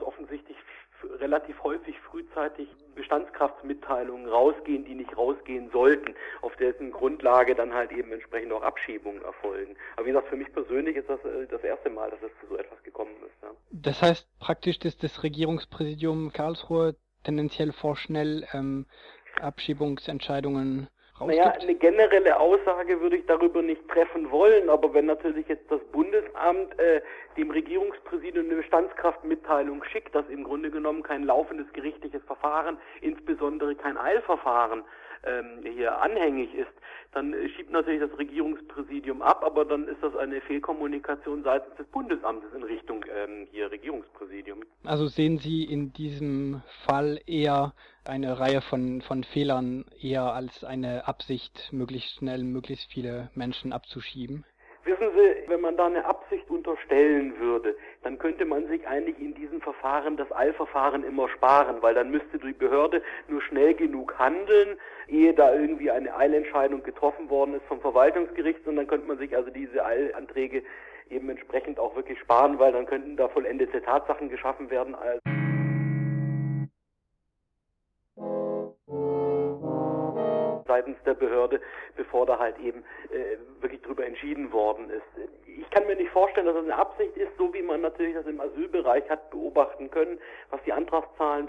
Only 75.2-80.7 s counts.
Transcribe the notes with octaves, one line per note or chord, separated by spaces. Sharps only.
C#3 E3 G#3 C#4 D#4
E3 G#3 B3 G#4 C5
F2 C#3 A4
G2 C3 D#3
B2 D#3 A3 A#3 G#4 D#5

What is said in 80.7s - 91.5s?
seitens der Behörde, bevor da halt eben äh, wirklich drüber entschieden worden ist. Ich kann mir nicht vorstellen, dass das eine Absicht ist, so wie man natürlich das im Asylbereich hat beobachten können, was die Antragszahlen,